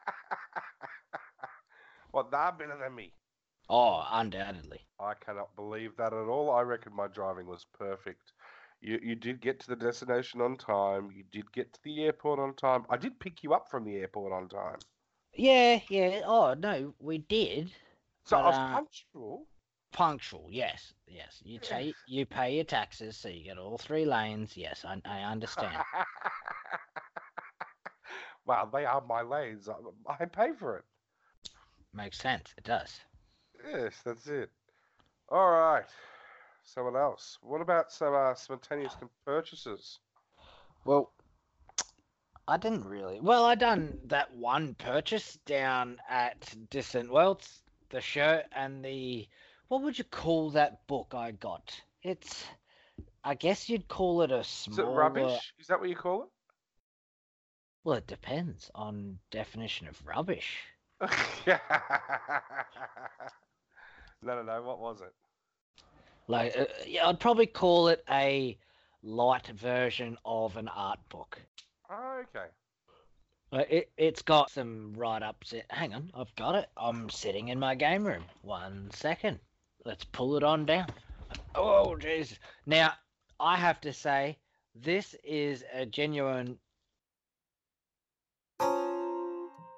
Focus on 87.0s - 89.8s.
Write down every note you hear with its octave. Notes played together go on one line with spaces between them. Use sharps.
C#4 F4 C5 A5 A#5 D#6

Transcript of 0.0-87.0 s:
well, they're better than me. Oh, undoubtedly. I cannot believe that at all. I reckon my driving was perfect. You you did get to the destination on time. You did get to the airport on time. I did pick you up from the airport on time. Yeah, yeah. Oh no, we did. So But, I was uh, punctual. Punctual, yes, yes. You take, you pay your taxes, so you get all three lanes. Yes, I, I understand. well, they are my lanes. I, I pay for it. Makes sense. It does. Yes, that's it. All right. Someone else. What about some uh, spontaneous purchases? Well, I didn't really. Well, I done that one purchase down at Distant Worlds, the shirt and the what would you call that book I got? It's I guess you'd call it a Is it rubbish? Is that what you call it? Well, it depends on definition of rubbish. no, no, no. What was it? Like, uh, yeah, I'd probably call it a light version of an art book. Oh, okay. Uh, It, it's got some write ups. Hang on, I've got it. I'm sitting in my game room. One second. Let's pull it on down. Oh, jeez. Now, I have to say, this is a genuine